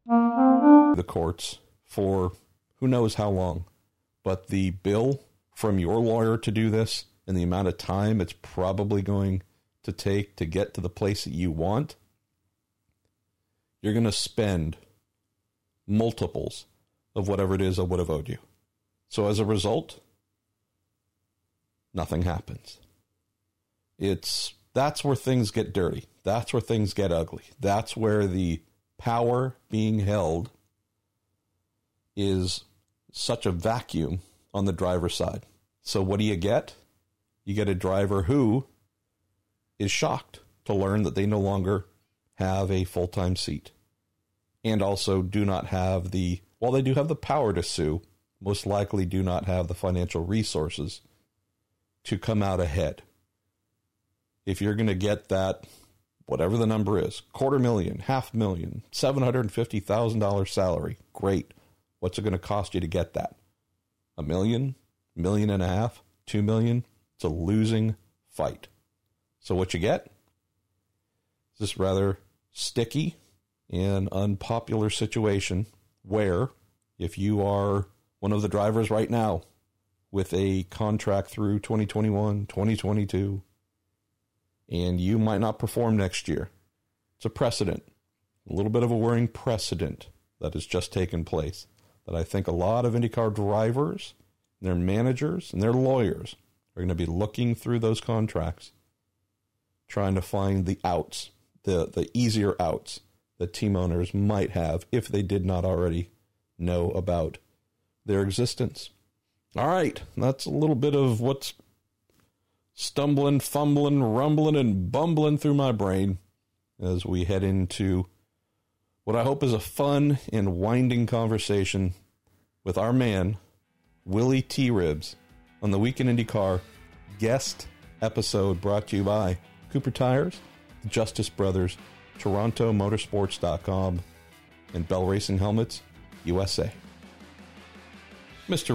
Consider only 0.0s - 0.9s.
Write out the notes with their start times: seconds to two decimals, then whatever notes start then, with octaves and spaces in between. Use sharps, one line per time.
0.09 A#3
0.35 C4
0.60 D4